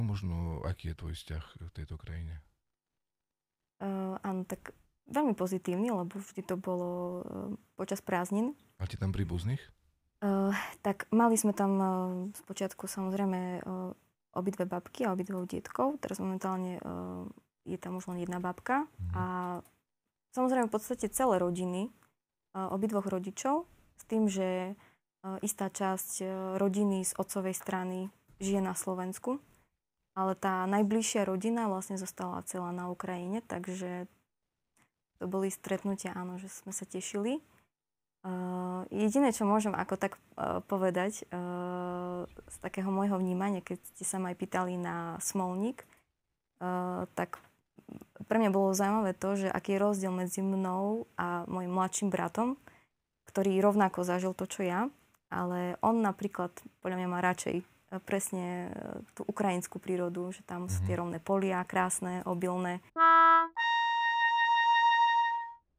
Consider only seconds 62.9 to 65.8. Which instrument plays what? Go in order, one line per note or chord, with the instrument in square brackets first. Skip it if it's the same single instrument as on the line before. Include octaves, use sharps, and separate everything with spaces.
[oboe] E4
A#5